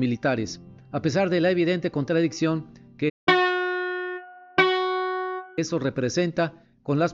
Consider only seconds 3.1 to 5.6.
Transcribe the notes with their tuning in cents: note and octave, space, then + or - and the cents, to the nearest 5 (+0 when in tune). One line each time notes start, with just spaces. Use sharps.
F#4 -35
F#4 +5